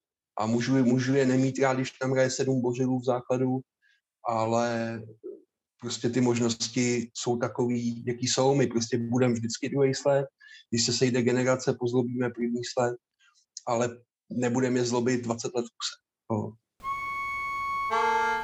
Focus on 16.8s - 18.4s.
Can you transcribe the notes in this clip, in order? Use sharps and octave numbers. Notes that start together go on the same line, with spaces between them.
C#6
A#3 A4